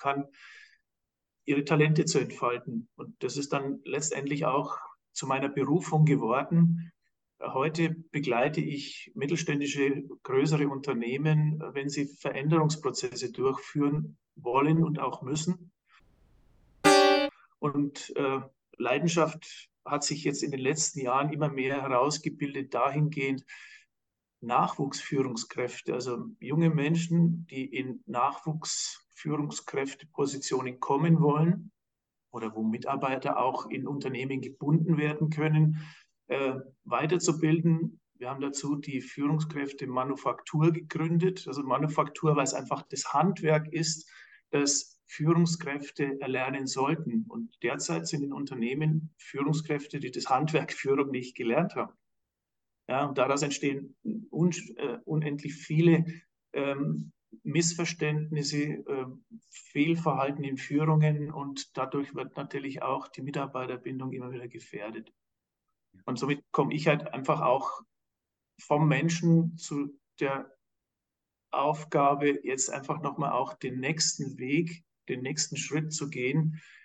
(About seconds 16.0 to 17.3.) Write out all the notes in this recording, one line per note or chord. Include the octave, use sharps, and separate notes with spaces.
C#4 D4 G4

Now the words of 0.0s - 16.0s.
kann, ihre Talente zu entfalten. Und das ist dann letztendlich auch zu meiner Berufung geworden. Heute begleite ich mittelständische, größere Unternehmen, wenn sie Veränderungsprozesse durchführen wollen und auch müssen.